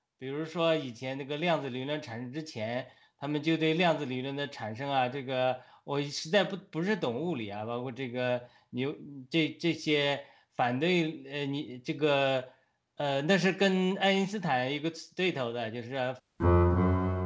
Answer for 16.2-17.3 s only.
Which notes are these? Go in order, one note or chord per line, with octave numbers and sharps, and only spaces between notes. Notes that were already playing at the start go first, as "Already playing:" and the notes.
F2
F#2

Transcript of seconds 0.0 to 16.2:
比如说以前那个量子理论产生之前，他们就对量子理论的产生啊，这个。我实在不不是懂物理啊，包括这个牛这这些反对呃你这个呃那是跟爱因斯坦一个对头的，就是